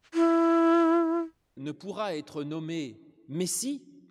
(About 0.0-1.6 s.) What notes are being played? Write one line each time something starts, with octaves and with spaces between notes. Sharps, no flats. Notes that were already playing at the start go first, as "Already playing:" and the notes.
E4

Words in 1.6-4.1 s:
ne pourra être nommé Messie,